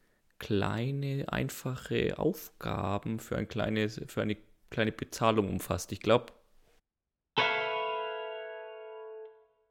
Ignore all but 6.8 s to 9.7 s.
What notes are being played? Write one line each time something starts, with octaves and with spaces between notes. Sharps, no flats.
A4 B4 C#5 D5 E5 F5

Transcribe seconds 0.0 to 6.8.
kleine, einfache Aufgaben für, ein kleines, für eine kleine Bezahlung umfasst. Ich glaube,